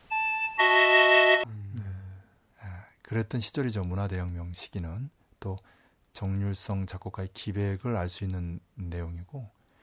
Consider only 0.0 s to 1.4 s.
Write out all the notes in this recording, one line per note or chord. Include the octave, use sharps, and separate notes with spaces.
A5
F#4 D#5 E5 A5